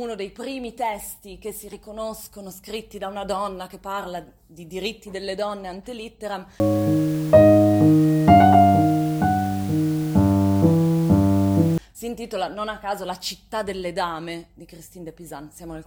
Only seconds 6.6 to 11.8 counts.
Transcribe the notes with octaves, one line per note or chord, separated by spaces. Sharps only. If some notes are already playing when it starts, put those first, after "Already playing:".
Already playing: G#2 C#5
D#3
G#2 D#5
D#3
G2 F5
F#5
F5
D#3
G2 F#5
D#3
G2
E3
G2
E3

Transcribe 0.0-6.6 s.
uno dei primi testi che si riconoscono scritti da una donna che parla di diritti delle donne ante litteram